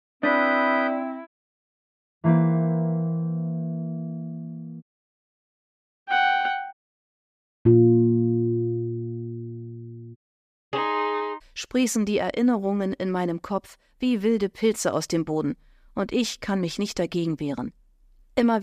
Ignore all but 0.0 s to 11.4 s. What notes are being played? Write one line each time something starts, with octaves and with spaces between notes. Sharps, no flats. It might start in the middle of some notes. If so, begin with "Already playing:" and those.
C4 D4 E4 B4 D#6 G6
E3 A#3 C4 E4 B4
F#5 G5
A#2 F4
D#4 G#4 C6